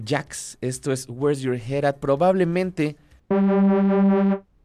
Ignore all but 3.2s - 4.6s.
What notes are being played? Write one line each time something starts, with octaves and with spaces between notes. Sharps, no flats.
G3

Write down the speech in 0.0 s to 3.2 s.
Jacks. Esto es Where's Your Head At. Probablemente